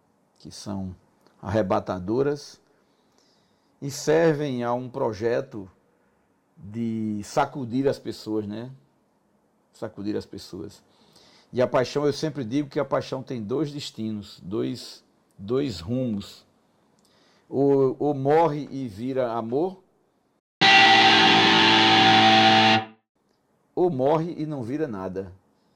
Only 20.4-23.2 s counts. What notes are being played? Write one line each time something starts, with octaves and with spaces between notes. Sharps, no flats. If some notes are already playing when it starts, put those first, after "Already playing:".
A2 G4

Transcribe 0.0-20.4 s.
que são arrebatadoras e servem a um projeto de sacudir as pessoas, né? Sacudir as pessoas. E a paixão, eu sempre digo que a paixão tem dois destinos, dois, dois rumos. Ou, ou morre e vira amor,